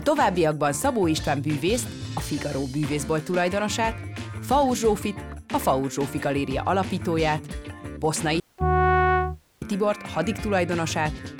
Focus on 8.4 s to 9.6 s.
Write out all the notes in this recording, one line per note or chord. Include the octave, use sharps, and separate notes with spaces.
D#2 F#4